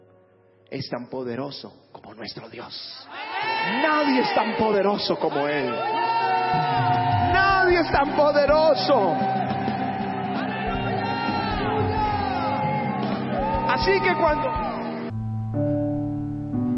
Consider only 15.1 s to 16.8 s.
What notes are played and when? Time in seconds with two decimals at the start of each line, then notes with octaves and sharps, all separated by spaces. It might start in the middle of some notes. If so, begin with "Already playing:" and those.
Already playing: A2
15.54 D3
16.53 B2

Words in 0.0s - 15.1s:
es tan poderoso como nuestro Dios. Nadie es tan poderoso como Él. Nadie es tan poderoso. Así que cuando,